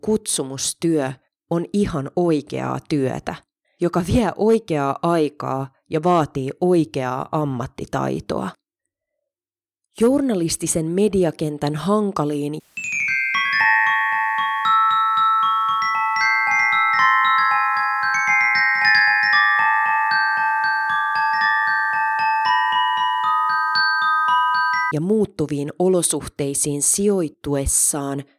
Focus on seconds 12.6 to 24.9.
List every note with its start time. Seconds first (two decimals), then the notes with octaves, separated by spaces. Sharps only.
12.77 E7
12.84 D#7
12.92 D7
13.00 C#7
13.08 G6 C7
13.34 C#6 B6
13.45 G#6
13.53 A6
13.60 A5 A#6
13.87 C#6
14.12 A5
14.38 C#6
14.65 E6
14.91 E6
15.17 E6
15.43 C#6
15.69 C#6
15.82 B6
15.95 A5
16.16 B6
16.21 G6 C7
16.47 G#5 C7
16.59 B6
16.72 E6
16.93 A#6
16.99 C6 A6
17.25 E6
17.38 G#6
17.51 G#5
17.77 G#5 G#6
18.03 G6
18.14 C#7
18.27 G#5 C7
18.41 B6
18.55 G6 A#6
18.75 A#6
18.82 G#5 A6
18.95 G#6
19.07 G#5
19.23 A#6
19.33 D6 A6
19.59 A5
19.86 A5
20.11 G6
20.37 A5
20.64 G6
20.90 D6 G#6
21.15 A5 G#6
21.33 A#6
21.41 D6 A6
21.67 G6
21.93 A5
22.19 A5
22.45 B5 A#6
22.72 B5
22.97 B5
23.24 D#6
23.49 G6
23.75 G6
24.02 D#6
24.28 B5
24.55 G6
24.73 B6